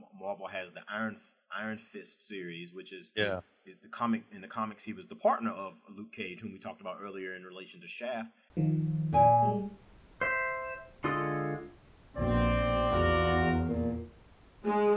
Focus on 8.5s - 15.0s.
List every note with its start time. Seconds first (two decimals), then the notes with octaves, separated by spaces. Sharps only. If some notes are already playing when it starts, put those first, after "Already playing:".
8.57 D#3 F3
9.13 A#2 G#5
9.43 G3 G#3
10.21 C5 E5
11.04 D3 G#3 F4 A4 D#6
12.16 A#1 B2 C4 D5
12.91 E2 F4 F#4 A#4
13.68 A#2
14.65 G#3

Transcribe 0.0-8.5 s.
Marvel has the Iron Iron Fist series, which is yeah. is the comic in the comics he was the partner of Luke Cage, whom we talked about earlier in relation to Shaft,